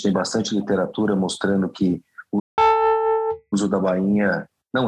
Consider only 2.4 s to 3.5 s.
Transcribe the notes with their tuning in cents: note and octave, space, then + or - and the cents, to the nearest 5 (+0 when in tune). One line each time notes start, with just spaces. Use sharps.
A4 +15 G#5 -20